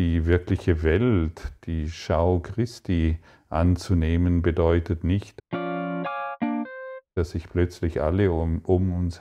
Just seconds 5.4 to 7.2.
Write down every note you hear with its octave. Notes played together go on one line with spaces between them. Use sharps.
F3 C#4 F4 D5
C#5 F5 G#5 D6 F6
A#3 D4
C5